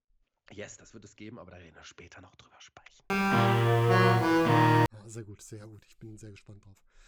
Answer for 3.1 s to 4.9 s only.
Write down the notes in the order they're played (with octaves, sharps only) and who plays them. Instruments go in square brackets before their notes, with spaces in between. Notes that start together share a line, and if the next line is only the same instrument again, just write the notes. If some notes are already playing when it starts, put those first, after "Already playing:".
Already playing: [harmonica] G3
[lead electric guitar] A#2
[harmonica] F#3
E3
[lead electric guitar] A#2 [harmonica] D#3